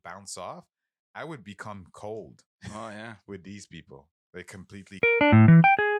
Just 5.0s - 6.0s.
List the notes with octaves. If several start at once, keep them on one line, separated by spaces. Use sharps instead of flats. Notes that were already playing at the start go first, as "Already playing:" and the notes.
A#4
D4
A2
E3
G5
G#4